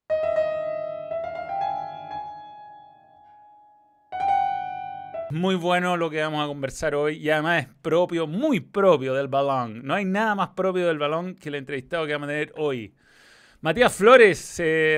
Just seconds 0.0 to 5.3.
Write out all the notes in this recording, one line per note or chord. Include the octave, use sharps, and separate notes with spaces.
D#5
E5
D#5
E5
F5
F5
G5
G#5
G#5
F#5
G5
F#5
E5